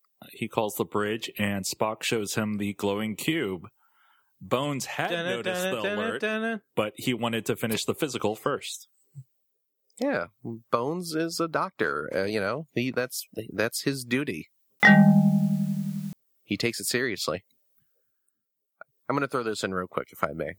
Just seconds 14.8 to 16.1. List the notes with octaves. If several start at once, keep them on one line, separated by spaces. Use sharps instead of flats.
D#3 G3 G#3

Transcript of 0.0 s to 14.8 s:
He calls the bridge, and Spock shows him the glowing cube. Bones had Dun-dun, noticed the dun-dun, alert, dun-dun. but he wanted to finish the physical first. Yeah, Bones is a doctor. Uh, you know, he that's that's his duty.